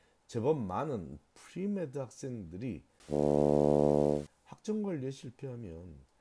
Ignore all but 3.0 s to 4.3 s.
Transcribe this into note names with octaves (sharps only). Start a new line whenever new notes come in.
D2